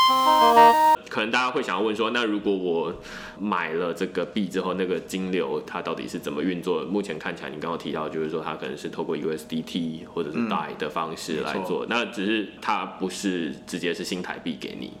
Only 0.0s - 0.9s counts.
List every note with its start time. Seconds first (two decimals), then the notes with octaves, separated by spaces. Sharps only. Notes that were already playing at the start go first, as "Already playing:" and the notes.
Already playing: C6
0.09 C4
0.26 D#4
0.40 A#3
0.56 D#4 A#5
0.72 D#4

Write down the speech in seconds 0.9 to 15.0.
可能大家会想要问说，那如果我买了这个币之后，那个金流它到底是怎么运作？目前看起来，你刚刚提到就是说，它可能是透过 USDT 或者是 DAI 的方式来做，那只是它不是直接是新台币给你。